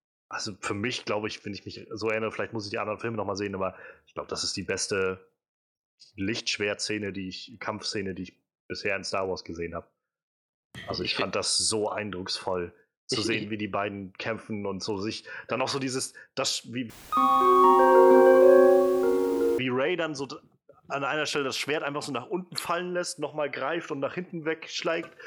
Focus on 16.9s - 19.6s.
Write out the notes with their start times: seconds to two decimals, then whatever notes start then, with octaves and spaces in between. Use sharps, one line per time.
17.12 D#6
17.17 C4 C#6
17.41 F#4 C#6
17.64 C4 A#5
17.79 C5
17.88 F#4
17.95 A#4
18.10 C4 C5
18.26 C5
18.35 F#4
18.42 C#5
18.58 C4
18.80 F#4
19.03 C#4 A#4
19.27 F4 G#4
19.41 A#4